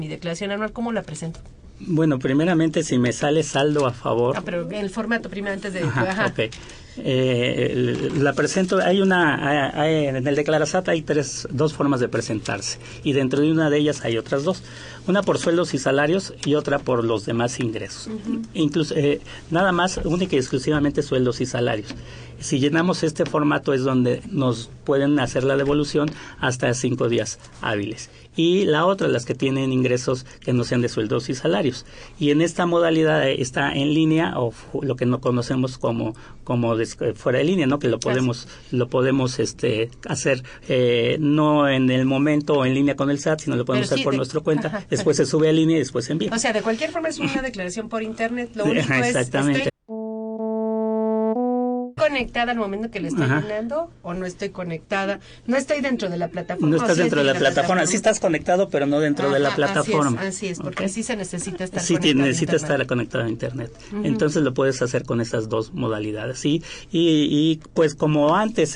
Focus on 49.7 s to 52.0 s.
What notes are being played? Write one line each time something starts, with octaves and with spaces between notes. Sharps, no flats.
A3
A3
B3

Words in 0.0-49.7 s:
mi declaración anual, cómo la presento. Bueno, primeramente, si me sale saldo a favor, Ah, pero el formato primero antes de, Ajá, ajá. ok. Eh, la presento, hay una, hay- en el Declarasat hay tres, dos formas de presentarse y dentro de una de ellas hay otras dos, una por sueldos y salarios y otra por los demás ingresos. Incluso, eh, nada más, única y exclusivamente sueldos y salarios. Si llenamos este formato es donde nos pueden hacer la devolución hasta cinco días hábiles. Y la otra, las que tienen ingresos que no sean de sueldos y salarios. Y en esta modalidad está en línea o lo que no conocemos como como eh, fuera de línea, ¿no? Que lo podemos lo podemos este hacer eh, no en el momento o en línea con el SAT, sino lo podemos hacer por de- nuestra cuenta. Ajá. Después se sube a línea y después se envía. O sea, de cualquier forma es una declaración por internet. Lo único ajá, es. ¿estoy